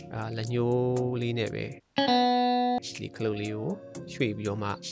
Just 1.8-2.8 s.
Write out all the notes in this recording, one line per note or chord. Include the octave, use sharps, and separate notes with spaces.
C#4
B3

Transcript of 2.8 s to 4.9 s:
ဒီခလုတ်လေးကိုရွှေ့ပြီးတော့မှ